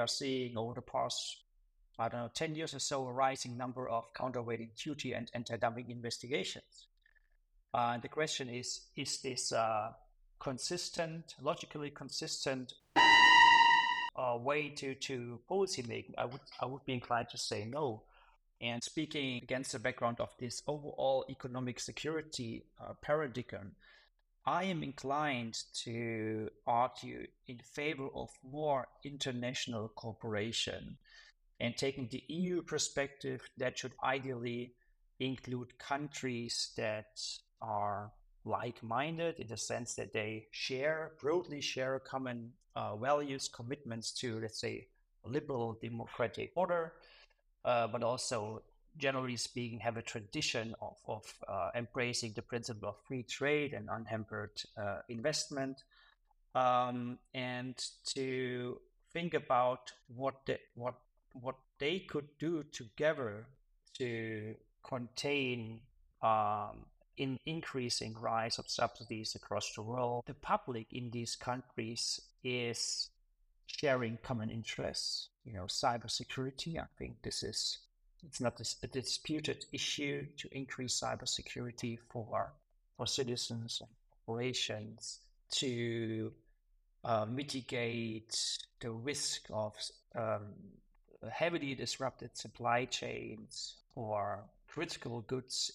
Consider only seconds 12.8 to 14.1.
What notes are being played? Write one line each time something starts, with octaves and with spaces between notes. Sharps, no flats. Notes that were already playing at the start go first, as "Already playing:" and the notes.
A#5 B5